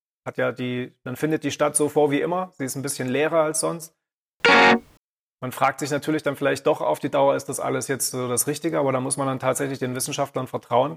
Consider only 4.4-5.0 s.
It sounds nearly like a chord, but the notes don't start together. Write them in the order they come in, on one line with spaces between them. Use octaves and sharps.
A#4 C#4 F#4 A#3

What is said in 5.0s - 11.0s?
man fragt sich natürlich dann vielleicht doch auf die Dauer, ist das alles jetzt so das Richtige, aber da muss man dann tatsächlich den Wissenschaftlern vertrauen.